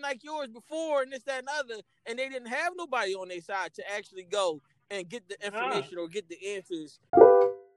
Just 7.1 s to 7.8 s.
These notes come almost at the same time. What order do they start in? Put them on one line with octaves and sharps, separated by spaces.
F5 G4 B4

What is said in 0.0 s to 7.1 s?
like yours before and this, that, and other, and they didn't have nobody on their side to actually go and get the information or get the answers